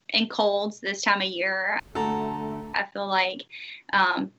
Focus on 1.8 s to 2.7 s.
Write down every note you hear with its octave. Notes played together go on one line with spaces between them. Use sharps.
D3 A3 F#4 A4 A#5